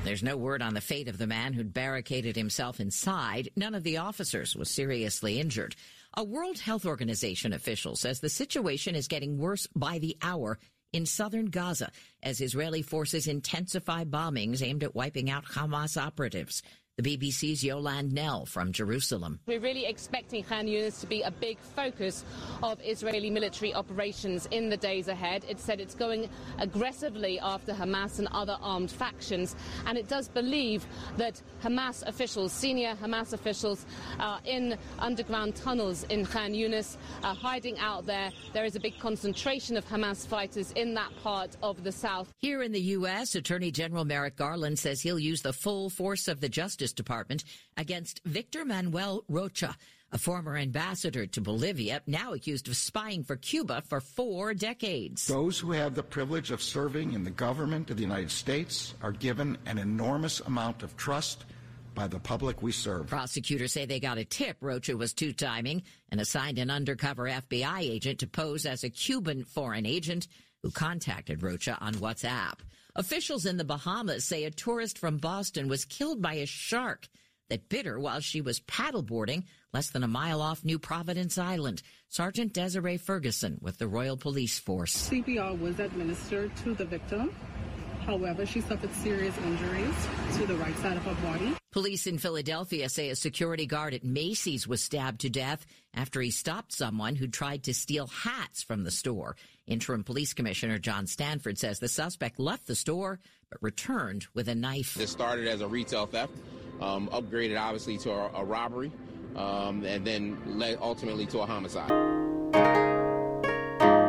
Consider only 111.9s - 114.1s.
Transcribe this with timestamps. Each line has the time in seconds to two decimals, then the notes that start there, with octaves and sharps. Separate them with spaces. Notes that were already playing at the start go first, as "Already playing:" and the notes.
Already playing: D#3 C#4 D#4 F4 G#4 D#5
112.53 C#3 G#3 D#4 C#5
112.65 A#4
112.75 G#4
113.44 A#4 C#5
113.80 G#2 F3 A#3 D#4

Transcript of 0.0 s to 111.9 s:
There's no word on the fate of the man who'd barricaded himself inside. None of the officers was seriously injured. A World Health Organization official says the situation is getting worse by the hour in southern Gaza as Israeli forces intensify bombings aimed at wiping out Hamas operatives. The BBC's Yolande Knell from Jerusalem. We're really expecting Khan Yunis to be a big focus of Israeli military operations in the days ahead. It said it's going aggressively after Hamas and other armed factions, and it does believe that Hamas officials, senior Hamas officials, are in underground tunnels in Khan Yunis, uh, hiding out there. There is a big concentration of Hamas fighters in that part of the south. Here in the U.S., Attorney General Merrick Garland says he'll use the full force of the Justice Department against Victor Manuel Rocha, a former ambassador to Bolivia, now accused of spying for Cuba for four decades. Those who have the privilege of serving in the government of the United States are given an enormous amount of trust by the public we serve. Prosecutors say they got a tip Rocha was two timing and assigned an undercover FBI agent to pose as a Cuban foreign agent who contacted Rocha on WhatsApp. Officials in the Bahamas say a tourist from Boston was killed by a shark that bit her while she was paddleboarding less than a mile off New Providence Island. Sergeant Desiree Ferguson with the Royal Police Force. CPR was administered to the victim. However, she suffered serious injuries to the right side of her body. Police in Philadelphia say a security guard at Macy's was stabbed to death after he stopped someone who tried to steal hats from the store. Interim Police Commissioner John Stanford says the suspect left the store but returned with a knife. This started as a retail theft, um, upgraded obviously to a, a robbery. Um, and then led ultimately to a homicide.